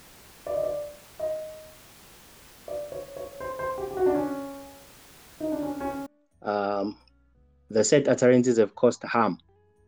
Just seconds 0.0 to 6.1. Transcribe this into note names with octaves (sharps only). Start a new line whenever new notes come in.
D5
D#5
D5
D#5
D5
C#5
C#5
C5
C5
G4
G4
F#4
D4
C#4
D#4
D4
C#4
C#4